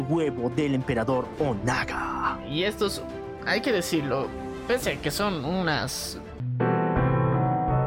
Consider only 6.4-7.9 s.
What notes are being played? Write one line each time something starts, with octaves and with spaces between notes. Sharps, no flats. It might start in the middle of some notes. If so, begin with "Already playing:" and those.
Already playing: B2
E3 G3 C4 F#4 A4
A2 C3 E3 A3 C4
D#3 F#3 B3
C3 F#3 B3 F#4 A4 D#5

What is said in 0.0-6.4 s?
huevo del emperador Onaga. Y estos, hay que decirlo, pese a que son unas,